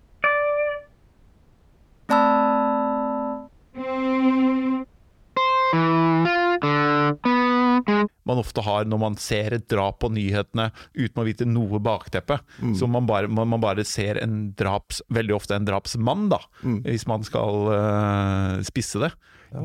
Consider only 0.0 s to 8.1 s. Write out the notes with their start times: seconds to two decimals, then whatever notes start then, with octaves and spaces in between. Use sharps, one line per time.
0.24 D5
2.09 A3 C4 D5 A5 B5 E6
3.77 C4
5.37 C5
5.73 E3
6.25 F4
6.63 D3
7.25 B3
7.88 G#3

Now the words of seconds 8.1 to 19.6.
man ofte har når man ser et drap på nyhetene uten å vite noe bakteppe. Mm. Så man bare, man, man bare, ser en draps, veldig ofte en drapsmann, da, mm. hvis man skal uh, spisse det. Ja.